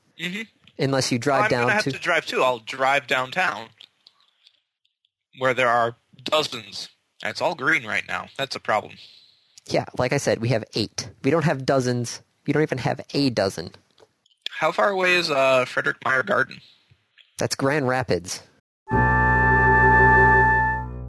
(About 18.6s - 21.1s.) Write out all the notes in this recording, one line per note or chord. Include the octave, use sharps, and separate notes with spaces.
B1 G4 A5